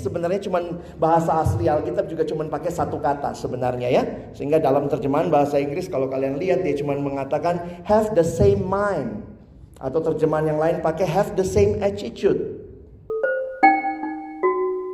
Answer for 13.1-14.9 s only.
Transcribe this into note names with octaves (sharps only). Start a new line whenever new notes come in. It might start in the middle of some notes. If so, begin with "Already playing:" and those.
Already playing: A4
C5
D#4 G5
D#4
F#4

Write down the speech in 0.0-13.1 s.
sebenarnya cuma bahasa asli Alkitab juga cuma pakai satu kata sebenarnya ya. Sehingga dalam terjemahan bahasa Inggris kalau kalian lihat dia cuma mengatakan have the same mind atau terjemahan yang lain pakai have the same attitude.